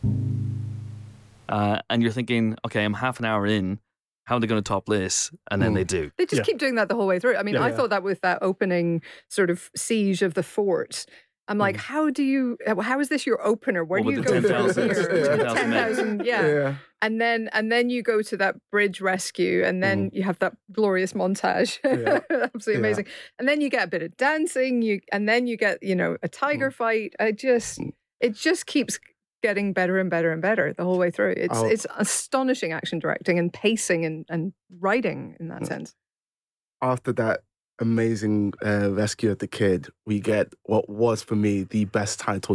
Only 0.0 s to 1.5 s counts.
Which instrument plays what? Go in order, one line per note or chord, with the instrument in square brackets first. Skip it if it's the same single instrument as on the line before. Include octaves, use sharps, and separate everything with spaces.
[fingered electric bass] G#2 C3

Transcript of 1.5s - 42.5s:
Uh, and you're thinking, okay, I'm half an hour in. How are they going to top this? And then Mm. they do. They just Yeah. keep doing that the whole way through. I mean, Yeah. I Yeah. thought that with that opening sort of siege of the fort. I'm like, Mm. how do you? How is this your opener? Where What do you with go the from 10,000 here? 10,000 Ten men. yeah. And then and then you go to that bridge rescue, and then you have that glorious montage, Yeah. absolutely Yeah. amazing. And then you get a bit of dancing, you and then you get you know a tiger fight. I just Mm. it just keeps getting better and better and better the whole way through. It's Oh. it's astonishing action directing and pacing and and writing in that Mm. sense. After that amazing uh, rescue of the kid, we get what was for me the best title